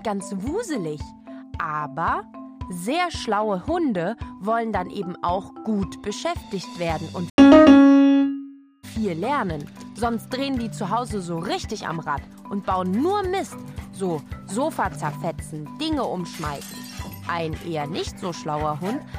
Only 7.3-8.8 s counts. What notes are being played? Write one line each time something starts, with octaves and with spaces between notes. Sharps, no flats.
C#4
D#4
C#4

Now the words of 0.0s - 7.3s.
ganz wuselig. Aber sehr schlaue Hunde wollen dann eben auch gut beschäftigt werden und